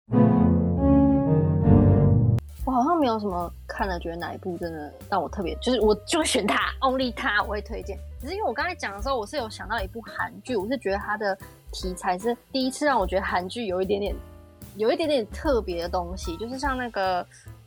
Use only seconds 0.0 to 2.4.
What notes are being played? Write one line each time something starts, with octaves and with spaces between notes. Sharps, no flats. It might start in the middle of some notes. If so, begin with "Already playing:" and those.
A#2 C#3 F3 A3 B3
F2
D2 C#4
F#1 D#3
G1 C#2 F#2 A#2 D3 A#3
A#2